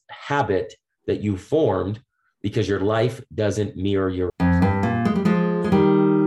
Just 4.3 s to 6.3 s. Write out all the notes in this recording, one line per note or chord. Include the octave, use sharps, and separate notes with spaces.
F2
G2
A#2
G#3
G3
F3 G#3
G#3
D#3 G3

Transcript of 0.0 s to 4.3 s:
habit that you formed because your life doesn't mirror your